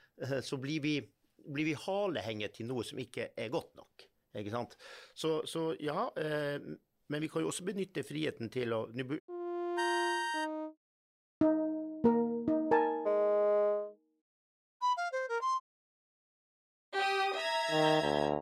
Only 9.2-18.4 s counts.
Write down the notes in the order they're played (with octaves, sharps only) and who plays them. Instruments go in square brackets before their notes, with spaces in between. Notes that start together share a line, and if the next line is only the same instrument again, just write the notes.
[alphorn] F4
[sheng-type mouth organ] A#5 G6
[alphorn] D#4
[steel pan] D#4
A#3 A#4
D#4
A#4 G#5 A5
[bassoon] G#3
[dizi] B5
F5
C5
A#4
C6
[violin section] G4 D#6
E5 A#5 G#6
[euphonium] D#3
D2